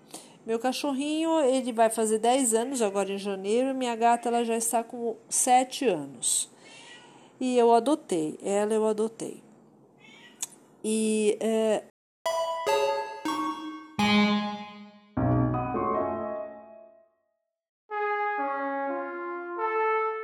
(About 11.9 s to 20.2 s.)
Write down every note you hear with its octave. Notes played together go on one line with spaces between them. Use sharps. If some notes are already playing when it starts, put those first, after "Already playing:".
E5 B5
G#4 C#5 A5
D#4 C#6
G#3 G#5
B1 B2 G#3
C3
D#5 F#5 B5 D#6
A3 C#4 F4 F#4 C6 C#6
D#5 E5 G#5
G#4
C#4
F4
A4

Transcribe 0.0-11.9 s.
Meu cachorrinho ele vai fazer 10 anos agora em janeiro, minha gata ela já está com 7 anos e eu adotei, ela eu adotei. E é,